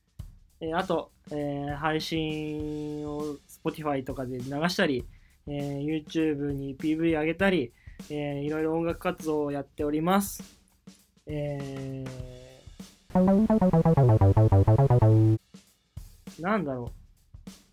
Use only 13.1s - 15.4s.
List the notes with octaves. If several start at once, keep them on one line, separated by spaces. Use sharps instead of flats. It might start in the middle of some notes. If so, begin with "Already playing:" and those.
F#3
G3
A3
A3
F#3
E3
E3
C#3
B2
A2
G2
A2
G2
A2
C#3
B2
A2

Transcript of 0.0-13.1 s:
えーあと、えー配信を Spotify とかで流したり、えー YouTube に PV 上げたり、えーいろいろ音楽活動をやっております。えー